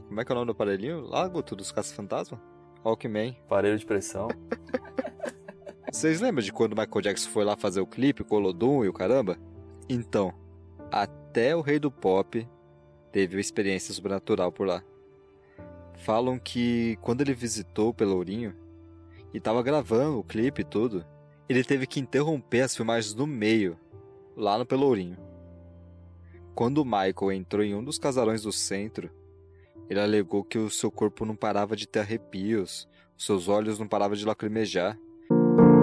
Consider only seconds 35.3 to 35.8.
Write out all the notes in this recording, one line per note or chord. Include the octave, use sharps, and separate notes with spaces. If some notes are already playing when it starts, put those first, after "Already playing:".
Already playing: D3 F3 A#3
D3 F3 A#3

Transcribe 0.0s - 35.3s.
Como é que é o nome do aparelhinho? Lá, Guto, dos Caça-Fantasma? Walkman. Aparelho de pressão. Vocês lembram de quando o Michael Jackson foi lá fazer o clipe, o Colodum e o caramba? Então, até o rei do pop teve uma experiência sobrenatural por lá. Falam que quando ele visitou o Pelourinho e tava gravando o clipe e tudo, ele teve que interromper as filmagens no meio, lá no Pelourinho. Quando o Michael entrou em um dos casarões do centro, ele alegou que o seu corpo não parava de ter arrepios, os seus olhos não paravam de lacrimejar,